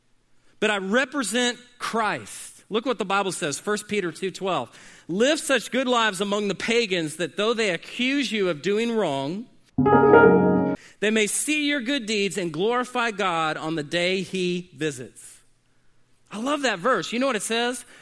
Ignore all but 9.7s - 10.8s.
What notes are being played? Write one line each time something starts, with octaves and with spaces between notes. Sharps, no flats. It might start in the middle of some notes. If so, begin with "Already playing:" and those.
C#3
G#4
A#3 A#4
G#4
G#2 A#4
F#3 A#4
D#4
C#4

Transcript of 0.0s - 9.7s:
but I represent Christ. Look what the Bible says, 1 Peter 2:12. Live such good lives among the pagans that though they accuse you of doing wrong,